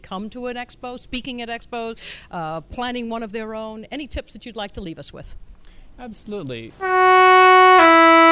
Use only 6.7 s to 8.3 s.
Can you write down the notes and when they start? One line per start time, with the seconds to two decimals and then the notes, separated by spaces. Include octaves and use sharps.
6.83 F#4
7.79 E4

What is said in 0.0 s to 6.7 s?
come to an expo, speaking at expos, uh, planning one of their own? Any tips that you'd like to leave us with? Absolutely.